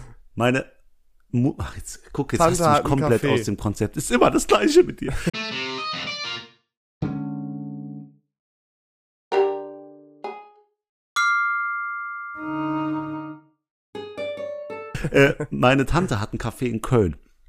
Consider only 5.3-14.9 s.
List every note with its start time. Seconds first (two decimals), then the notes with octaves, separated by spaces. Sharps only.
5.35 A3
5.52 C3
5.78 D#5
5.93 F2 D3
6.07 D5
6.24 A#3 F4
7.02 D3 G#3 C#4
9.32 D3 G4 A#4
10.24 G#4
11.16 D6 F6 C7
12.39 D3 D#4
13.95 G#4
14.18 D5
14.37 C#5
14.70 A4